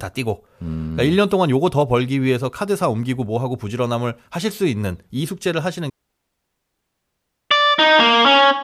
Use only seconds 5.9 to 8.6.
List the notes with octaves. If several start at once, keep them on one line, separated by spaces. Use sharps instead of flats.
D5
D#4
A#3
C#4